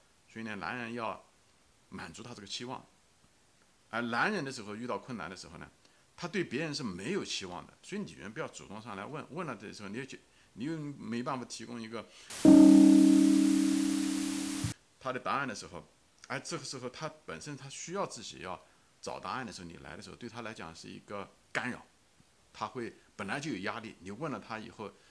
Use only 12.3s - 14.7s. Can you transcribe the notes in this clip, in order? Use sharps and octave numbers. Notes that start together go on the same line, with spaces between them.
G3 C#4 D#4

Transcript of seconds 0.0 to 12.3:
所以呢，男人要满足她这个期望。而男人的时候遇到困难的时候呢，他对别人是没有期望的，所以女人不要主动上来问，问了的时候，你又你又没办法提供一个